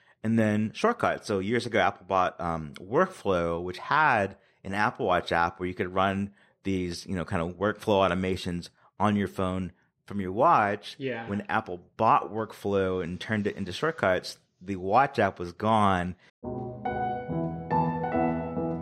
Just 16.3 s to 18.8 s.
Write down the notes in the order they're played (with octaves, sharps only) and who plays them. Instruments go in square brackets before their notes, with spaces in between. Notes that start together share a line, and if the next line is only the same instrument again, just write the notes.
[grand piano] C#2 B2 B3
C#2 B2 B3 F#5
E2 E3 B3 E4
E2 E3 B3 E4 A5
F#5
E2 E3 B3 E4 E5
E2 E3 B3 E4